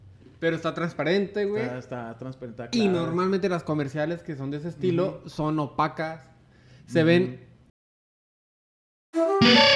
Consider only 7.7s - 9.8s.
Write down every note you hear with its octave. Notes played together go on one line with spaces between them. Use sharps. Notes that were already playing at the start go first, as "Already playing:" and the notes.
E4
G4
A#3 B4
C#5 D5 A5